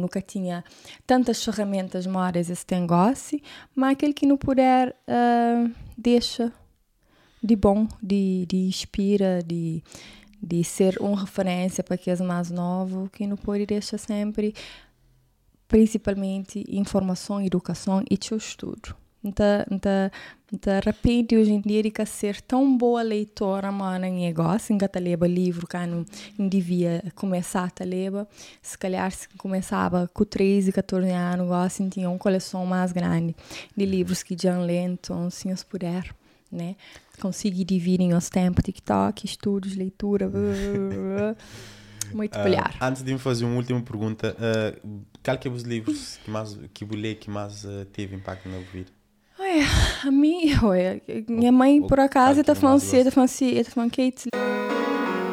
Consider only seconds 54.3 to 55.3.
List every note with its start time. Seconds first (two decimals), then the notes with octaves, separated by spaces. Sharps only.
54.33 G#3 B3
54.69 A#3 C#4
54.81 A#3 C#4
54.94 G#3 B3
55.06 F#3 A#3